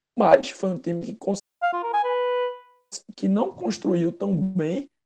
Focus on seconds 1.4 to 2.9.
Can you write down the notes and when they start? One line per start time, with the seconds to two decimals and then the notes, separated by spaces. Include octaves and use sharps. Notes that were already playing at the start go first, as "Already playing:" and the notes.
1.63 F5
1.73 F4
1.83 A#4
1.94 G#5
2.04 B4